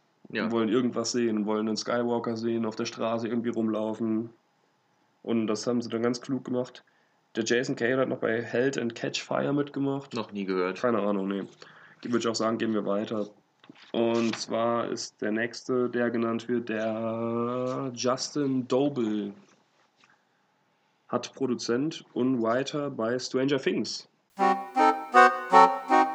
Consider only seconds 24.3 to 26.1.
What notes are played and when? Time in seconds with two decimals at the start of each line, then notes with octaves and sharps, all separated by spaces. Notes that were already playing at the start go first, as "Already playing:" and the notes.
24.39 G3 C4 F#4
24.76 C4 D#4 A4
25.14 B3 F#4 C5 F#5
25.52 F#3 C4 F#4 A4
25.89 C4 D#4 F#4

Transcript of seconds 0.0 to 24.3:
Ja. und wollen irgendwas sehen und wollen einen Skywalker sehen, auf der Straße irgendwie rumlaufen. Und das haben sie dann ganz klug gemacht. Der Jason Cahill hat noch bei Held and Catch Fire mitgemacht. Noch nie gehört. Keine Ahnung, nee. Würde ich auch sagen, gehen wir weiter. Und zwar ist der nächste, der genannt wird, der Justin Doble. Hat Produzent und Writer bei Stranger Things